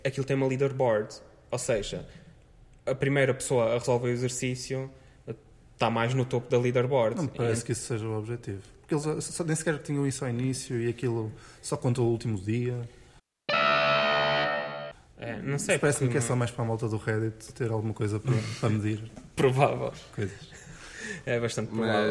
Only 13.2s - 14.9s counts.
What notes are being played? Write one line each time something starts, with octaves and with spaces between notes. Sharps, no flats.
D5 E5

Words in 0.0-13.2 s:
aquilo tem uma leaderboard, ou seja, a primeira pessoa a resolver o exercício eh, está mais no topo da leaderboard. Não me parece que isso seja o objetivo. Porque eles nem sequer tinham isso ao início e aquilo só contou o último dia.